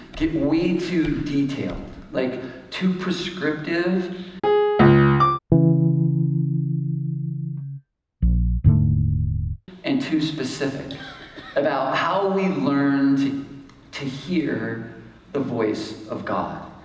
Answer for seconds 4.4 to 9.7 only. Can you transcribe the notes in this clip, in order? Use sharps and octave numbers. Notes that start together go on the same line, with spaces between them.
G#4
C#2
D6
C#3 E3 C#4
A#1
D#1 G#2 D3 A3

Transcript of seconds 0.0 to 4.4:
get way too detailed, like too prescriptive